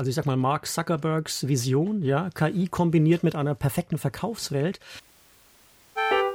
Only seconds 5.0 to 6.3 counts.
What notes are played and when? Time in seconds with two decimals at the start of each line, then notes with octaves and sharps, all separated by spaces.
5.97 A4 G5
6.11 G4 B4 F7